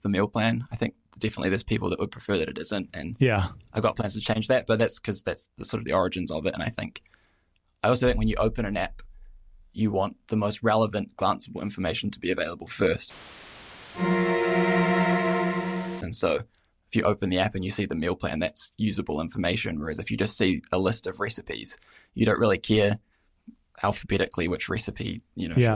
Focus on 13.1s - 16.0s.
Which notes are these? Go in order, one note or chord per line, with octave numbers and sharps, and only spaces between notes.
F3 F#3 F4 A#4 E5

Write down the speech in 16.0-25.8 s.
And so if you open the app and you see the meal plan, that's usable information. Whereas if you just see a list of recipes, you don't really care alphabetically which recipe you know Yeah.